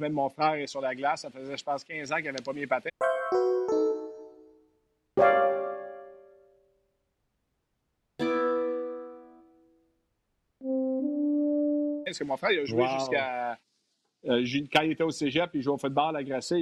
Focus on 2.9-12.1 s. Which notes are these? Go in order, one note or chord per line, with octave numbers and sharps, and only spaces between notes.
C5 E5 F5 C#6 G6
F#4 B4
D#4 A4
G4 C#5 D5 F5
B3 E4 D5
C4
D4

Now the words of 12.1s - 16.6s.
Parce que mon frère, il a joué jusqu'à. Euh, quand il était au cégep, il joue au football à Grasset.